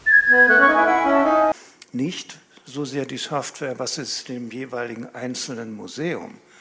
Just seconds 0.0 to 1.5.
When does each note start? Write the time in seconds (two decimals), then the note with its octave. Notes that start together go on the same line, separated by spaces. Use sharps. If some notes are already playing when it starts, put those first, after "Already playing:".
0.06 A6
0.11 G#6
0.23 G#6
0.30 B3
0.36 G#6
0.49 A3 F#6
0.58 C#4 C#6
0.67 D#4
0.74 E4 G#5
0.86 E4 F#5
0.99 G#5
1.05 C#4
1.11 A5
1.24 D#4 G#5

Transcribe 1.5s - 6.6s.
Nicht so sehr die Software, was ist im jeweiligen einzelnen Museum,